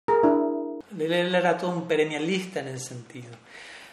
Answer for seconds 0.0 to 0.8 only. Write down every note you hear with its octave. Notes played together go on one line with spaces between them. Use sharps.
G#4 A#4
D4 E4